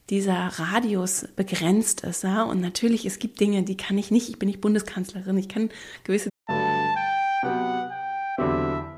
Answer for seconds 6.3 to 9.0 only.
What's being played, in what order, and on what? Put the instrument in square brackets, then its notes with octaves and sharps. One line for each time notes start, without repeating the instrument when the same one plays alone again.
[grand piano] G2 D3 F#3 A3 [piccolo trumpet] A5
[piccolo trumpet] G5
[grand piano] C3 F#3 B3 [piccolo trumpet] F#5
[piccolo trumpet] G5
[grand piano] E2 D3 F#3 C4 G4 [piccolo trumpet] E5